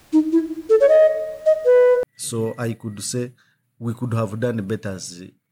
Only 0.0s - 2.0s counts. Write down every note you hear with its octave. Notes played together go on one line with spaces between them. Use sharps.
D#4
E4
A4
C#5
D#5
D#5
B4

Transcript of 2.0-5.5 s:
So I could say we could have done better as